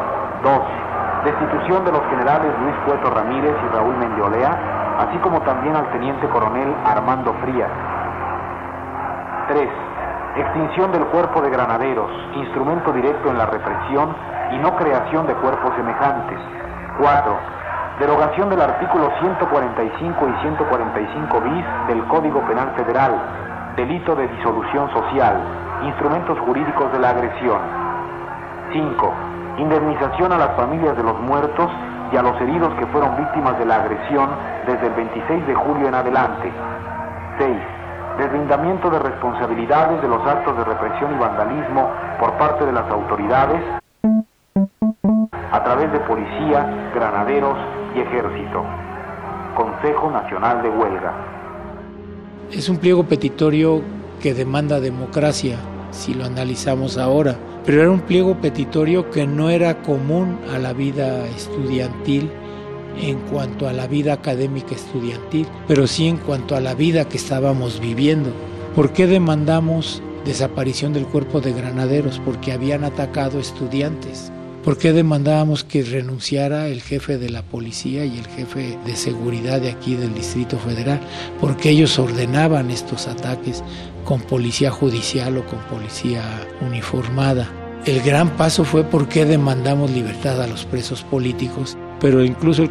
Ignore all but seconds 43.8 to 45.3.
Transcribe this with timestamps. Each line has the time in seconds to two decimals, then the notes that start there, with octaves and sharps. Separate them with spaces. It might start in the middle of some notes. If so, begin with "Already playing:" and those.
44.04 A3
44.56 G3
44.82 A3
45.04 G3
45.08 A3